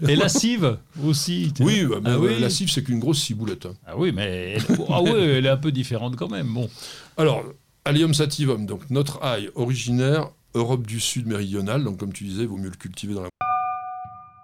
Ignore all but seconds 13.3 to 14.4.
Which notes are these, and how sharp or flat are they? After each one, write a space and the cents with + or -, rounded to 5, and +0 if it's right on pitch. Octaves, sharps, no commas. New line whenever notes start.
F#5 +0 D6 +40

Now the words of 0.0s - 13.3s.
Et la cive aussi. Oui, bah, ah, oui, la cive c'est qu'une grosse ciboulette. Hein. Ah oui, mais ah ouais, elle est un peu différente quand même. Bon. Alors, Allium sativum, donc notre ail originaire Europe du Sud méridionale, donc comme tu disais, il vaut mieux le cultiver dans la